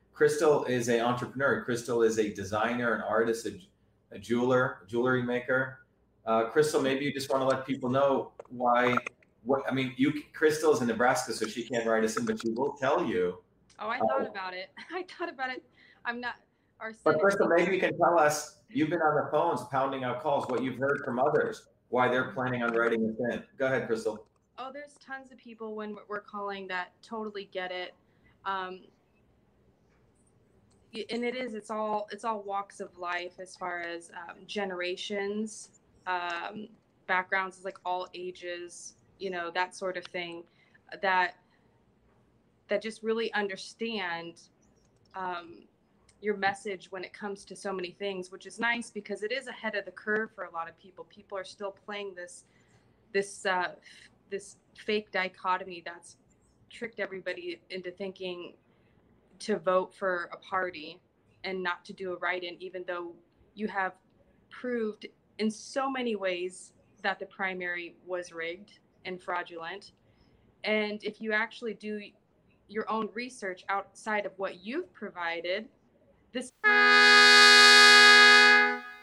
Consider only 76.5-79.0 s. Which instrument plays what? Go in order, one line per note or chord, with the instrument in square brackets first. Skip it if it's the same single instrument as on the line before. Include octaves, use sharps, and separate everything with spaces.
[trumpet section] B3 G#4